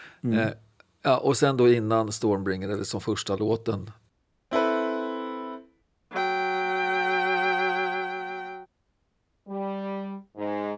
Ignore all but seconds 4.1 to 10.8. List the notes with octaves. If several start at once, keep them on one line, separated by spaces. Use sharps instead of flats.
C4 E4 A4 B4
F#3 G5
G3
G#2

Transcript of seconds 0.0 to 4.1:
Eh, ja, och sen då innan Stormbringer, eller som första låten